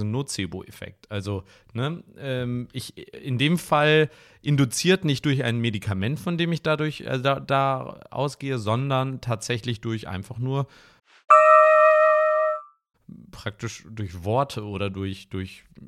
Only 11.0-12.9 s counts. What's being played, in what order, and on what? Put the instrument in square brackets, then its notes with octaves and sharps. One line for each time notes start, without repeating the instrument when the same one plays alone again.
[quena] D#5 [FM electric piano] D6 E6